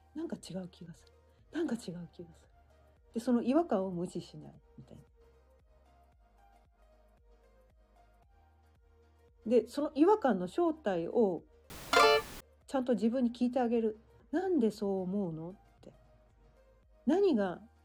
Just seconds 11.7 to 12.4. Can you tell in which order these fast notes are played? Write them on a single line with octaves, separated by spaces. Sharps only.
F5 C5 D5 A4